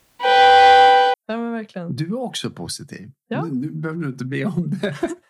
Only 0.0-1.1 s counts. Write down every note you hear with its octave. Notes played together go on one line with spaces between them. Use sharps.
B4 G5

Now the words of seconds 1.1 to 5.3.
Ja, men verkligen. Du är också positiv. Ja. Nu, nu behöver du inte be om det.